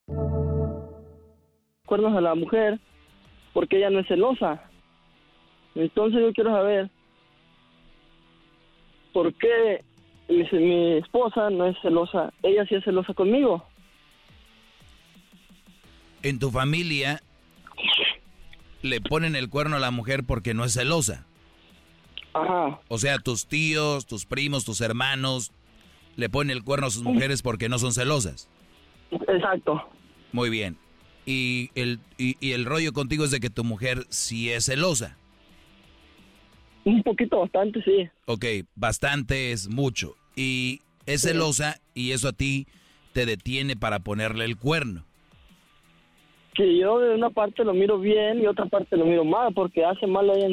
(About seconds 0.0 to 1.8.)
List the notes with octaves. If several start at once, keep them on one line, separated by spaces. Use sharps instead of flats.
E2 D3 A3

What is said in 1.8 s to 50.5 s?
cuernos a la mujer porque ella no es celosa. Entonces yo quiero saber por qué mi, mi esposa no es celosa. Ella sí es celosa conmigo. En tu familia le ponen el cuerno a la mujer porque no es celosa. Ajá. O sea, tus tíos, tus primos, tus hermanos le ponen el cuerno a sus mujeres porque no son celosas. Exacto. Muy bien. Y el, y, y el rollo contigo es de que tu mujer sí es celosa. Un poquito, bastante, sí. Ok, bastante es mucho. Y es celosa y eso a ti te detiene para ponerle el cuerno. Que yo de una parte lo miro bien y otra parte lo miro mal, porque hace mal en